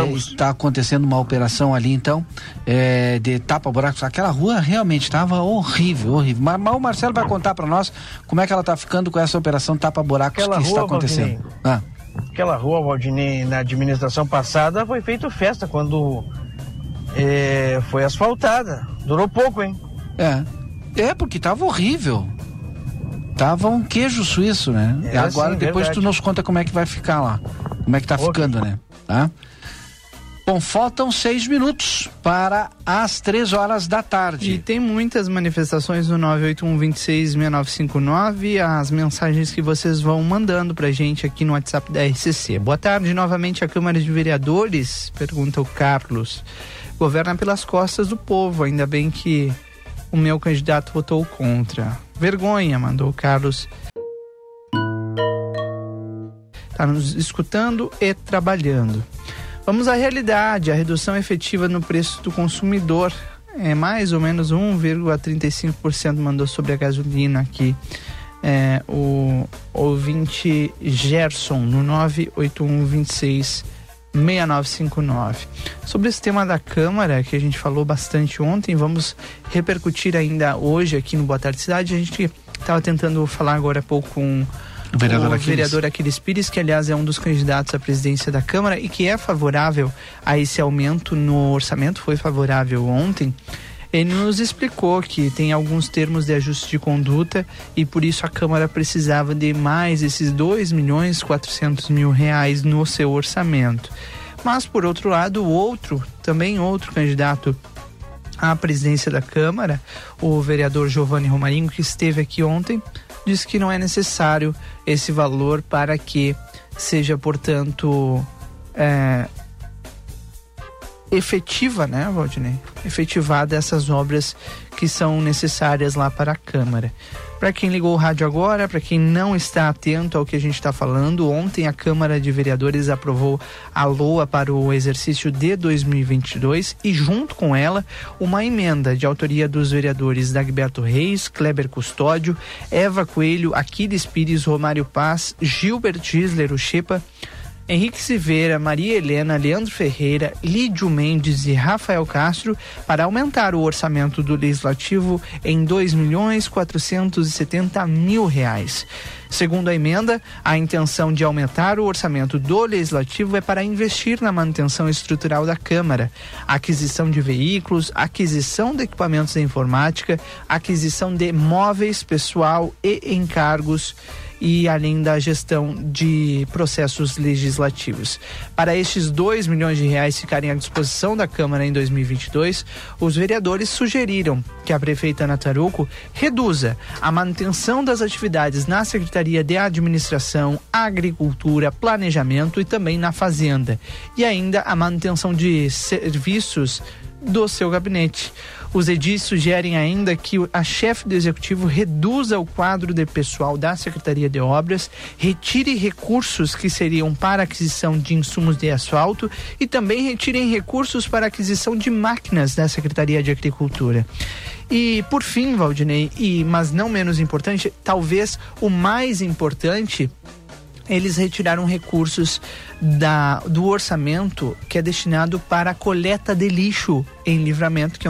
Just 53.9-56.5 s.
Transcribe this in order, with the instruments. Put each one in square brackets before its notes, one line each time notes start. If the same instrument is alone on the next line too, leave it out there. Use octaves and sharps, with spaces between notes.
[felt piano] A#4
[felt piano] A2 [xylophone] B5 F#6
[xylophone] A#4 D#5 B5
D#5 C#6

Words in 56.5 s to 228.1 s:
Tá nos escutando e trabalhando. Vamos à realidade. A redução efetiva no preço do consumidor é mais ou menos 1,35% mandou sobre a gasolina aqui. É, o ouvinte Gerson no 98126 6959. Sobre esse tema da Câmara, que a gente falou bastante ontem, vamos repercutir ainda hoje aqui no Boa Tarde Cidade. A gente estava tentando falar agora há pouco com O vereador o Aquiles. vereador Aquiles Pires, que aliás é um dos candidatos à presidência da Câmara e que é favorável a esse aumento no orçamento, foi favorável ontem. Ele nos explicou que tem alguns termos de ajuste de conduta e por isso a Câmara precisava de mais esses 2 milhões 400 mil reais no seu orçamento. Mas por outro lado, o outro, também outro candidato à presidência da Câmara, o vereador Giovanni Romarinho, que esteve aqui ontem, disse que não é necessário esse valor para que seja, portanto, é, efetiva, né, Valdinei? Efetivada essas obras que são necessárias lá para a Câmara. Para quem ligou o rádio agora, para quem não está atento ao que a gente está falando, ontem a Câmara de Vereadores aprovou a LOA para o exercício de 2022 e, junto com ela, uma emenda de autoria dos vereadores Dagberto Reis, Kleber Custódio, Eva Coelho, Aquiles Pires, Romário Paz, Gilbert Gisler, o Xepa, Henrique Silveira, Maria Helena, Leandro Ferreira, Lídio Mendes e Rafael Castro para aumentar o orçamento do Legislativo em dois milhões quatrocentos e setenta mil reais. Segundo a emenda, a intenção de aumentar o orçamento do Legislativo é para investir na manutenção estrutural da Câmara, aquisição de veículos, aquisição de equipamentos de informática, aquisição de móveis, pessoal e encargos e além da gestão de processos legislativos. Para estes 2 milhões de reais ficarem à disposição da Câmara em 2022, os vereadores sugeriram que a prefeita Ana Tarouco reduza a manutenção das atividades na Secretaria de Administração, Agricultura, Planejamento e também na Fazenda, e ainda a manutenção de serviços do seu gabinete. Os edis sugerem ainda que a chefe do executivo reduza o quadro de pessoal da Secretaria de Obras, retire recursos que seriam para aquisição de insumos de asfalto e também retirem recursos para aquisição de máquinas da Secretaria de Agricultura. E por fim, Valdinei, e mas não menos importante, talvez o mais importante eles retiraram recursos da, do orçamento que é destinado para a coleta de lixo em livramento, que é